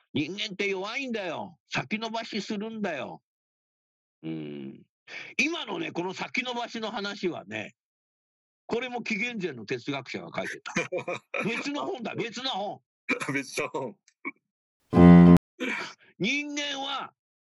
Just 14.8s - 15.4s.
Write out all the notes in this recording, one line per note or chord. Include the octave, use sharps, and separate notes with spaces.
F2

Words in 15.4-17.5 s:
人間は